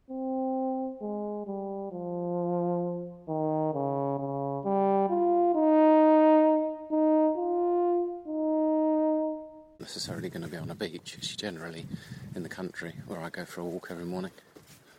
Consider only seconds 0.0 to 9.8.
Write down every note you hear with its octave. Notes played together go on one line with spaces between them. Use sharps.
C4
G#3
G3
F3
D#3
C#3
C#3
G3
F4
D#4
D#4
F4
D#4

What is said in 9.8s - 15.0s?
necessarily going to be on a beach, it's generally in the country where I go for a walk every morning.